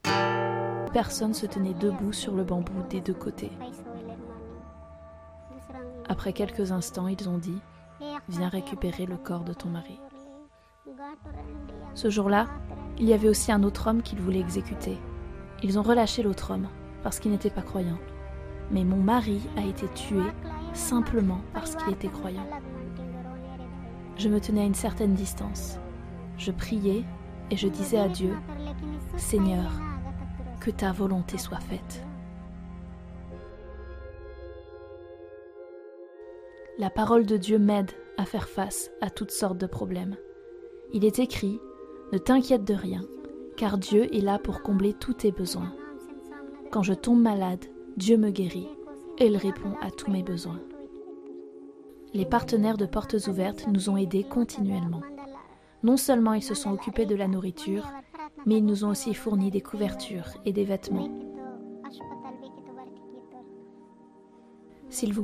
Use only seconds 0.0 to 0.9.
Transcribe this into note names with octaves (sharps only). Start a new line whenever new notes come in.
A#2 G3 A4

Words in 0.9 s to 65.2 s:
personnes se tenaient debout sur le bambou des deux côtés. Après quelques instants, ils ont dit Viens récupérer le corps de ton mari. Ce jour-là, il y avait aussi un autre homme qu'ils voulaient exécuter. Ils ont relâché l'autre homme parce qu'il n'était pas croyant. Mais mon mari a été tué simplement parce qu'il était croyant. Je me tenais à une certaine distance. Je priais et je disais à Dieu, Seigneur, que ta volonté soit faite. La parole de Dieu m'aide à faire face à toutes sortes de problèmes. Il est écrit, Ne t'inquiète de rien, car Dieu est là pour combler tous tes besoins. Quand je tombe malade, Dieu me guérit et il répond à tous mes besoins. Les partenaires de Portes Ouvertes nous ont aidés continuellement. Non seulement ils se sont occupés de la nourriture, mais ils nous ont aussi fourni des couvertures et des vêtements. S'il vous